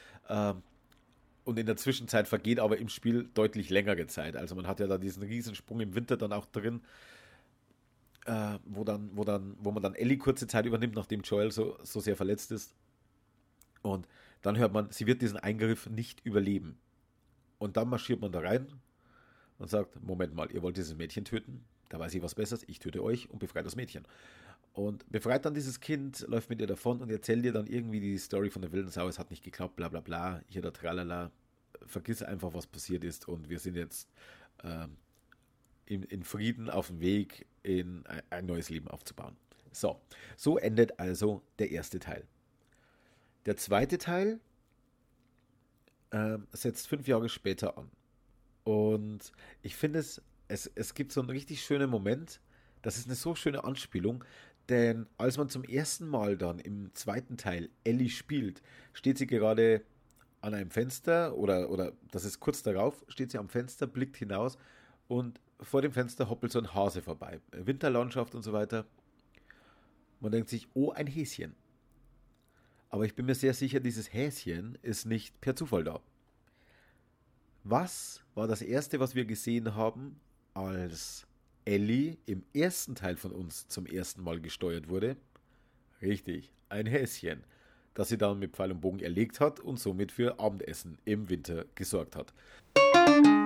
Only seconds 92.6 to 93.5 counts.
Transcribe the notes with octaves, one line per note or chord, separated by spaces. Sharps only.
C#5
F4
D4
G#3